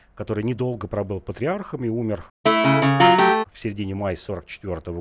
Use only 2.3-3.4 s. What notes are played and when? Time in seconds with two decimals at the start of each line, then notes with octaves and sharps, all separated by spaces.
2.45 A3 E4
2.64 C#3
2.82 C#3
3.00 F#3 F4
3.18 A3 G4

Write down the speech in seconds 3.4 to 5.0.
в середине мая 1944